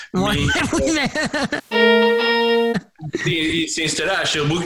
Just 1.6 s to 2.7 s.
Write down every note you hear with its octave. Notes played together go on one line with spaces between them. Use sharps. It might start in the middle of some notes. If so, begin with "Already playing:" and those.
A3 A#4
A#3 A#4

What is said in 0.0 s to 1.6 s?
Ouais, mais...